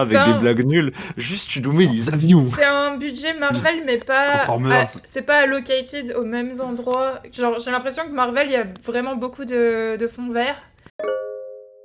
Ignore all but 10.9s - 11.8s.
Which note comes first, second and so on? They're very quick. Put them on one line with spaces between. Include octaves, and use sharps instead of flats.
D#5 G#4 C5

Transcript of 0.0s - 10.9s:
avec Ben, des blagues nulles. Juste, tu nous mets des avions. C'est un budget Marvel, mais pas. C'est pas allocated aux mêmes endroits. Genre, j'ai l'impression que Marvel, il y a vraiment beaucoup de, de fonds verts